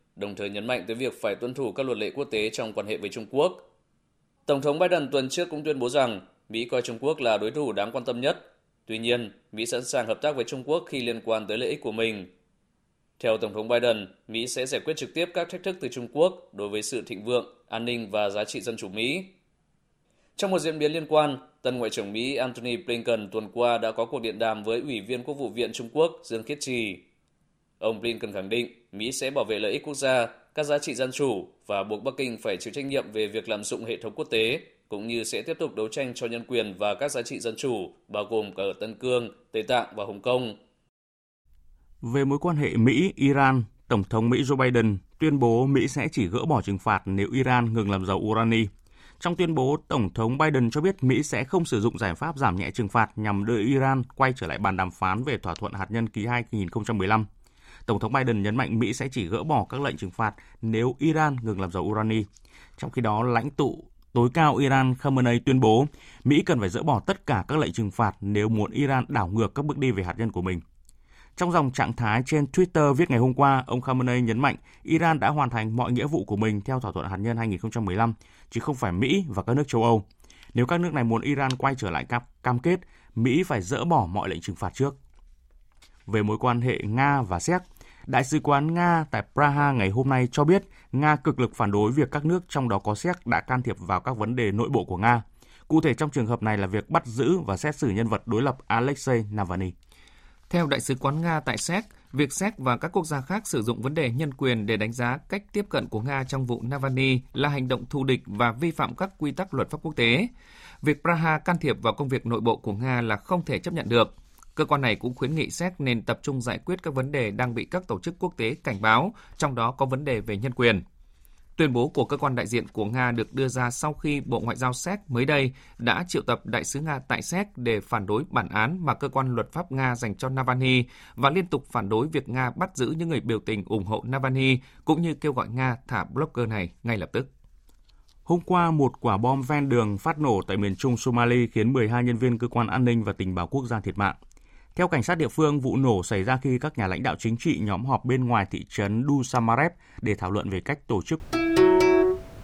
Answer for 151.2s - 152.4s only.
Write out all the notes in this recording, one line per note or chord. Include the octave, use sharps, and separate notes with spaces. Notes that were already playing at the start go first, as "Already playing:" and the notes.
E4
F#3
E4